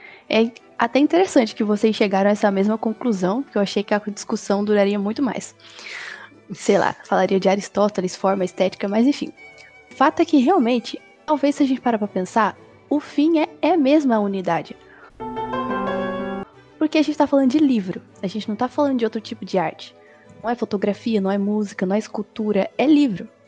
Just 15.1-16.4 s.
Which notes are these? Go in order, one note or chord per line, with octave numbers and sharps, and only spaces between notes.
B2 A4
B2 A4
B2 C5
G3 C5
B2 C#5
B2
G3